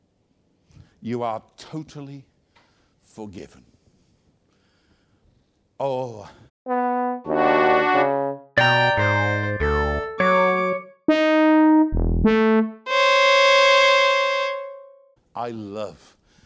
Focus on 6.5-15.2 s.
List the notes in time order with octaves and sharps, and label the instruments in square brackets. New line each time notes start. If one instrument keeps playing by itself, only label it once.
[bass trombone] B3
[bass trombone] D#2 [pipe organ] D4 F#4
[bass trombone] C#3
[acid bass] B2 [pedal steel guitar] D5 A#5 [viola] G5
[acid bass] G#2 [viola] C5
[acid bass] D2 [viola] A4
[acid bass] F#3 [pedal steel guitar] C#5 [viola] D6
[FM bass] D#4
E1
A3
[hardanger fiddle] C5 C#5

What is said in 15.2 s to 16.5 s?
I love